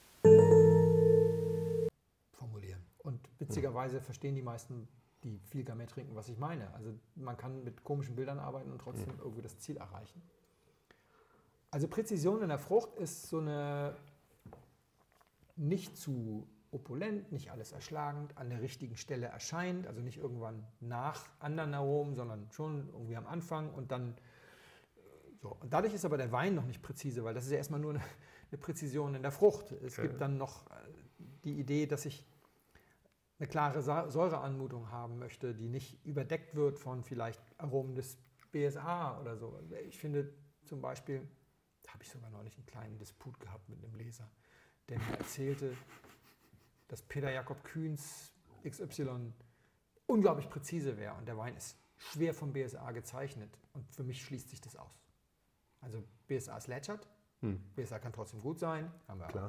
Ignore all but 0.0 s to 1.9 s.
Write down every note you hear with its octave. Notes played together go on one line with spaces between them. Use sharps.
G#2 E3 A4
A#4
A4